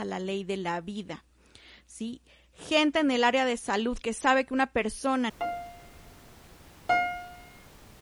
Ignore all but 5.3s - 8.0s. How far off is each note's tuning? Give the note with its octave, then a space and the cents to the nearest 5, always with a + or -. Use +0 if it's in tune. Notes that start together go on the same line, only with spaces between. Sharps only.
F5 +0
F5 +30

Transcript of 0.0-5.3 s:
la ley de la vida. ¿Sí? gente en el área de salud que sabe que una persona